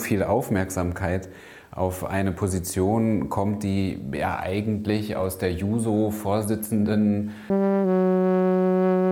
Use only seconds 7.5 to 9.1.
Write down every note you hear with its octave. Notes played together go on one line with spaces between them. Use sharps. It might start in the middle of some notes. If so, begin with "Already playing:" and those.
Already playing: G3
F#3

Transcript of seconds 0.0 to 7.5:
viel Aufmerksamkeit auf eine Position kommt, die ja eigentlich aus der Juso-Vorsitzenden